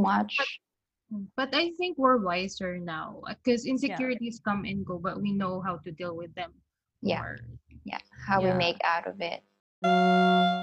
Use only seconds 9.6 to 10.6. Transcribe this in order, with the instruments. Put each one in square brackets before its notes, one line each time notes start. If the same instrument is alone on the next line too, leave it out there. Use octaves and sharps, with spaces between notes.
[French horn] F#3 [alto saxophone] F5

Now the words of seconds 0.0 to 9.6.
much. But I think we're wiser now because insecurities come and go, but we know how to deal with them. Yeah. more. Yeah. How Yeah. we make out of it.